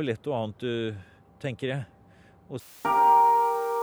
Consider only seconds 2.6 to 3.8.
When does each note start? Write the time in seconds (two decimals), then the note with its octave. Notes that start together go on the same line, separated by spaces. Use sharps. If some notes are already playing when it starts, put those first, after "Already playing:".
2.85 G4 A#4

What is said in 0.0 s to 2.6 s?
vel et og annet, eh, tenker jeg, å